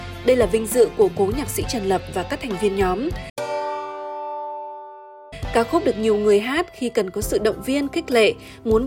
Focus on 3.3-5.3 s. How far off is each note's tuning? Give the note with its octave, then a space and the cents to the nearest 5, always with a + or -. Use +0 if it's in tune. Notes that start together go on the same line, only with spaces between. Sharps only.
D4 +10 G4 -20 A#4 +35